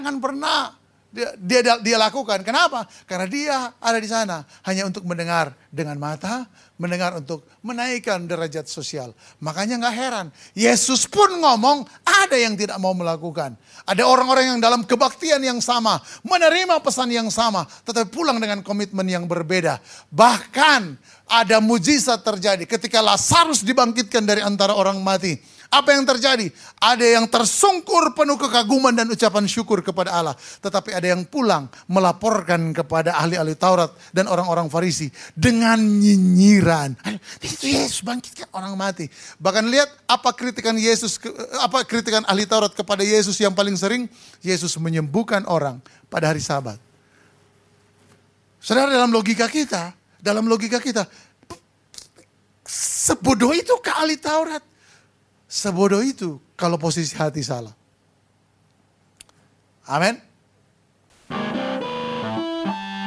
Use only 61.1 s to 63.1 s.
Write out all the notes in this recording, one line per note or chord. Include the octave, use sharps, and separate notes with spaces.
D#2 G#3
C4 D4
D#2 B4
A2
E4
G3 A5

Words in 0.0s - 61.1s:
akan pernah dia, dia dia lakukan. Kenapa? Karena dia ada di sana hanya untuk mendengar dengan mata, mendengar untuk menaikkan derajat sosial. Makanya nggak heran, Yesus pun ngomong ada yang tidak mau melakukan. Ada orang-orang yang dalam kebaktian yang sama, menerima pesan yang sama, tetapi pulang dengan komitmen yang berbeda. Bahkan ada mujizat terjadi ketika Lazarus dibangkitkan dari antara orang mati apa yang terjadi? Ada yang tersungkur penuh kekaguman dan ucapan syukur kepada Allah. Tetapi ada yang pulang melaporkan kepada ahli-ahli Taurat dan orang-orang Farisi dengan nyinyiran. Itu Yesus bangkitkan orang mati. Bahkan lihat apa kritikan Yesus, apa kritikan ahli Taurat kepada Yesus yang paling sering? Yesus menyembuhkan orang pada hari Sabat. Saudara dalam logika kita, dalam logika kita, sebodoh itu ke ahli Taurat Sebodoh itu kalau posisi hati salah. Amin.